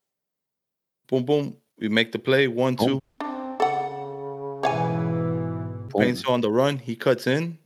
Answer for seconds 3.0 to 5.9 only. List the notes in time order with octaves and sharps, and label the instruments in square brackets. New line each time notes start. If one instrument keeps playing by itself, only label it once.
[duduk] C4 [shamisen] D4
[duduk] C#3 [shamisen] A4 F#5
[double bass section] G#2 B2 E3 [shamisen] C#5 F5 G#5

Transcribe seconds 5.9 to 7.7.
Boom, boom. On the run. He cuts in.